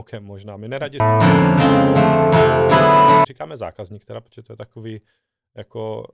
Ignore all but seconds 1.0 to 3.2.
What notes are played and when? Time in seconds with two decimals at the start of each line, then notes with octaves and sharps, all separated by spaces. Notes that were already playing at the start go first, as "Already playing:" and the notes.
Already playing: A2 A3 B3
1.20 F2 D3 F3 A#3 C#4
1.57 C#3 F3 G#3 C4 F4
1.95 D3 F3 A3
2.32 F2 C3 F3
2.69 D3 F#3 B3 E4 G#4
3.08 D3 F#3 A3